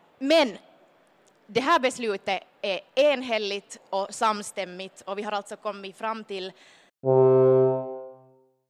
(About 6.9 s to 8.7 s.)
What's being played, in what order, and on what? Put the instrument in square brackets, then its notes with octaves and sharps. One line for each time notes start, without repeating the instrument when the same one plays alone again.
[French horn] C3